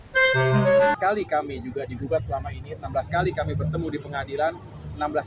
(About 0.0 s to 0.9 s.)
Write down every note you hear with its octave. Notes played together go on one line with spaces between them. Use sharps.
C5
C3
G#3
C#5
D4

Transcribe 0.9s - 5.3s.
kali kami juga digugat selama ini, 16 kali kami bertemu di pengadilan, 16